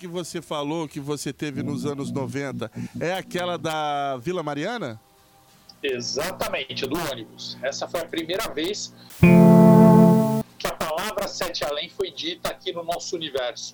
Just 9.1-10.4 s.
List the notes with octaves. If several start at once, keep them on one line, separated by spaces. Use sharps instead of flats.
C#3 F3 A3